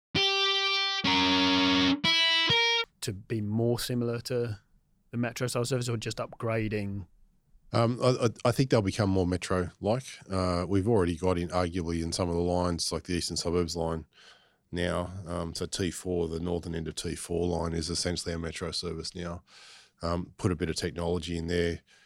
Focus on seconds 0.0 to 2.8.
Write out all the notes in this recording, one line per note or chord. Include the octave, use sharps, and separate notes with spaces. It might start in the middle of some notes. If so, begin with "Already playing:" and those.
G4
C#4 A#4
E4
A#4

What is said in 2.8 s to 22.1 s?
to be more similar to the metro style service or just upgrading? Um, I, I, think they'll become more metro like. Uh, we've already got in, arguably, in some of the lines, like the Eastern Suburbs line now. Um, so T4, the northern end of T4 line, is essentially a metro service now. Um, put a bit of technology in there,